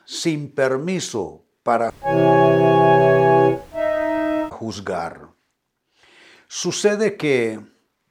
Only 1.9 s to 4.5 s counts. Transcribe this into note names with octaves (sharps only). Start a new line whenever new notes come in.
C3 E3 C#5 G#5
D#4 E5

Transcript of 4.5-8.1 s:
juzgar. Sucede que